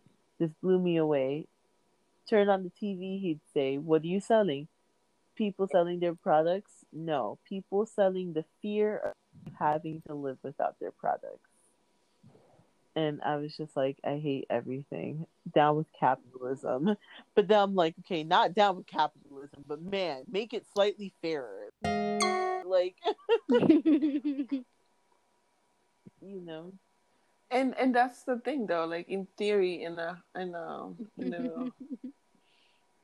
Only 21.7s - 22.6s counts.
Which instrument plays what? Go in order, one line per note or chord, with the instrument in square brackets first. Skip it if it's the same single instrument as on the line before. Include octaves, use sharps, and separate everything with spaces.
[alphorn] G#3 [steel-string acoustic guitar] D#5 F5
[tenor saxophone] F#4 [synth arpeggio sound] C#6 C7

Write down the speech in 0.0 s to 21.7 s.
This blew me away. Turn on the tv he'd say what are you selling people selling their products? No. People selling the fear of having to live without their products. And i was just like i hate everything. Down with capitalism. But then i'm like okay not down with capitalism but man make it slightly fairer.